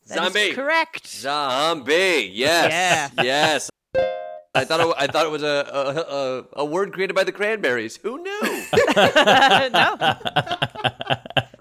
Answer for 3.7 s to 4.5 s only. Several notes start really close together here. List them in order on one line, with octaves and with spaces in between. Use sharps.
C5 F5 D#5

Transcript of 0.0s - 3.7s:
That is Zombie. correct. Zombie. Yes. Yes.